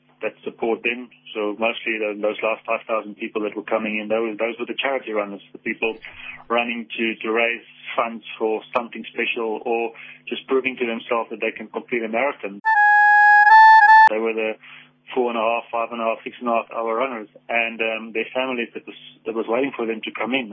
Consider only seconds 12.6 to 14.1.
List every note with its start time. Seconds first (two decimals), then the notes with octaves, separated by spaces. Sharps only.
12.66 A5
12.75 G#5
13.45 G#5
13.50 A5
13.81 G#5
13.88 A5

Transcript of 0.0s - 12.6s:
that support them. So mostly the, those last 5,000 people that were coming in, those, those were the charity runners, the people running to, to raise funds for something special or just proving to themselves that they can complete a marathon.